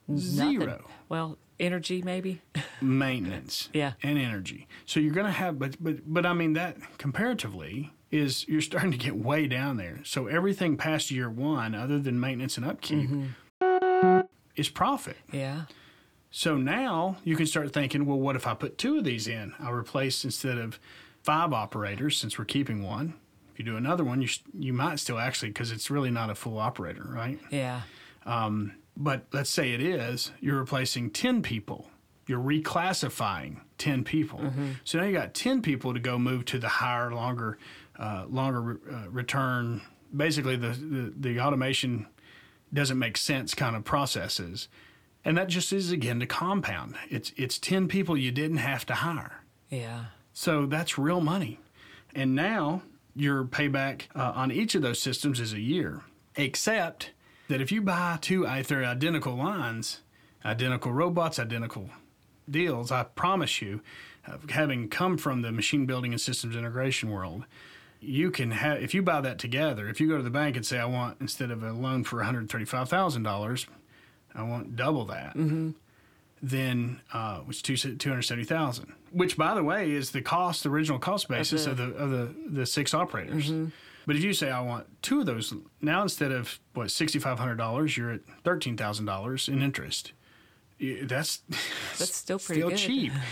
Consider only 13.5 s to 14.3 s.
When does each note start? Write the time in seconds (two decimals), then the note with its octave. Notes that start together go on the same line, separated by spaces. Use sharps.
13.61 F#4
13.82 F#4
14.02 F#3